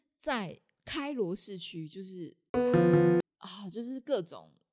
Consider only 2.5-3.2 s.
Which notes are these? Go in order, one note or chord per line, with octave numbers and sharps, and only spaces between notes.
B3
F3
F3